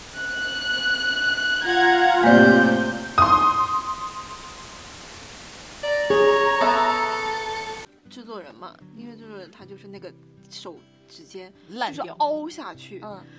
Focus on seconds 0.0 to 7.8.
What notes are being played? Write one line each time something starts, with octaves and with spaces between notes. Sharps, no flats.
F#6
F4 F#5 A#5 G#6
A2 C3 A#3 C4 D5 G6
C6 D#6
D5 A#5
G#4 C#5
B3 A4 C#5 E5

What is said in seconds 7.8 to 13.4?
制作人嘛，音乐制作人他就是那个手指尖就是烂掉凹下去，嗯，